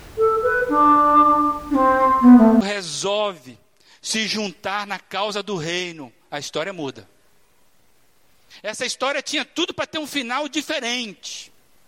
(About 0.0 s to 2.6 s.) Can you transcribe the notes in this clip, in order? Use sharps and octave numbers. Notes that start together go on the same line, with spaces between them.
A4
B4
D4
D4
C4
B3
A3